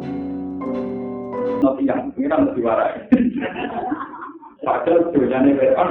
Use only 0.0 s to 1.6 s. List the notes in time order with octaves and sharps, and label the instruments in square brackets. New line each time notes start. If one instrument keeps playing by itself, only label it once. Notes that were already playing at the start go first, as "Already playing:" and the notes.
Already playing: [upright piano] E2 C#3 F#3
B2 G3 B3 D4 C5 C6
A#2 G3 A#3 C#4 B4 B5